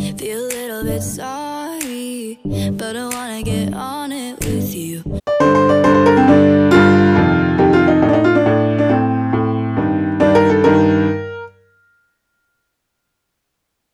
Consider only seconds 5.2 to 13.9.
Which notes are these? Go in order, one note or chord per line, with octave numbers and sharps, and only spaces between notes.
D5
G2 D3 C5
C5
D5
G2 D3 C5
C5
A#4
C4
G2 D3 D4
G2 D3 F4
F2 C3 D#3
F2 C3 D#3 G4
F4
D#4
A2 D#4
D4
D#4
F4
D4
A2
D4
A2 C4
A2
G2 D#3
G2 D#3 D4
A#4
A4
G2 D#3 A#4